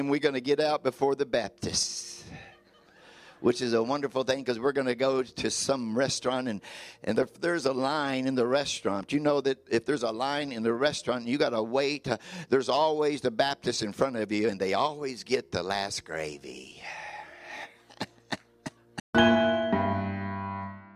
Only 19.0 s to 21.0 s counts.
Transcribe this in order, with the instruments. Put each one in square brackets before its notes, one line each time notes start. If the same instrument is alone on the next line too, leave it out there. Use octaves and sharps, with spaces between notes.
[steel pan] A#3 F4 G#5 [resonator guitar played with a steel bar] E4 [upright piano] F#6 G7
[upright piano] G2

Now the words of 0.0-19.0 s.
then we're going to get out before the Baptists. Which is a wonderful thing because we're going to go to some restaurant and, and there, there's a line in the restaurant. You know that if there's a line in the restaurant, you got to wait. Uh, there's always the Baptist in front of you, and they always get the last gravy.